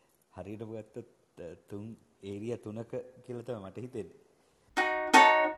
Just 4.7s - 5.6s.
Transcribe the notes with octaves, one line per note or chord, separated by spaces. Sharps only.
D#4 F#4
D#4 F#4 C#5 A5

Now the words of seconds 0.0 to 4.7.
හරිට ගත්ත තුන් ඒරිය තුනක කියලතම මට හිතෙන්නේ.